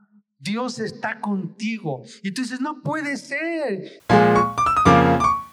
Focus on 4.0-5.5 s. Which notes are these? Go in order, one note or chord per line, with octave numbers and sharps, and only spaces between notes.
A#2 F3 G#3 G#5
C#6
D6
E6
D#6
F2 C#3 F3 A#3 D6
D6
C#6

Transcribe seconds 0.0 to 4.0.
Dios está contigo. Y tú dices, no puede ser.